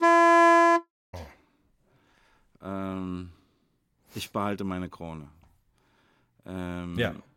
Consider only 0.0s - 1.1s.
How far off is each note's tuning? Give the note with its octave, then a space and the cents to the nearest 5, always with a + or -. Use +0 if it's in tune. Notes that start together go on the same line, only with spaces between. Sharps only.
E4 +45